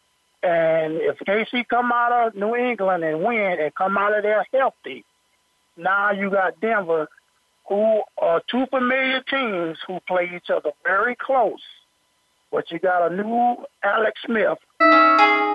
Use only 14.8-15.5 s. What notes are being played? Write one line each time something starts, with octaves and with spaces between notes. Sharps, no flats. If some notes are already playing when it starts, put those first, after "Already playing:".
Already playing: D#4 E5
C#4
G#4